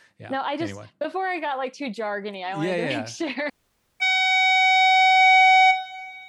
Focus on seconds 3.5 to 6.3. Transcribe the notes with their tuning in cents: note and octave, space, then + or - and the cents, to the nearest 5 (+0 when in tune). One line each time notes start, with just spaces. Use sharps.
F#5 +30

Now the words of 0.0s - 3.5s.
yeah. No, I just anyway. before I got like too jargony, I wanted yeah, to make sure.